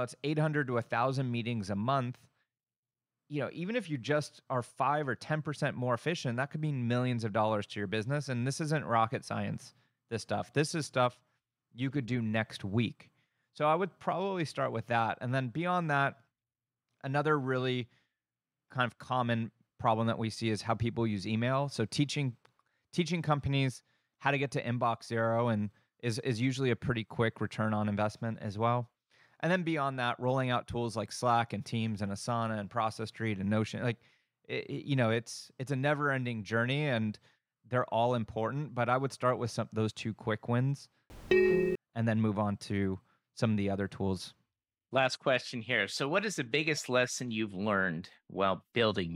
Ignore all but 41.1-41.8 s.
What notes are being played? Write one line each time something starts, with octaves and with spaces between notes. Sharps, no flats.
G#3 F#4
F3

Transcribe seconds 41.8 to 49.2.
and then move on to some of the other tools. Last question here. So, what is the biggest lesson you've learned while building